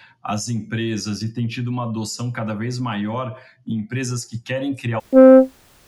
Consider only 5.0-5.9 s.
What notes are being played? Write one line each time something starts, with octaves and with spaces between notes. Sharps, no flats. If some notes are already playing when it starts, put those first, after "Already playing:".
C4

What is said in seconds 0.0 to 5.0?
as empresas e tem tido uma adoção cada vez maior em empresas que querem criar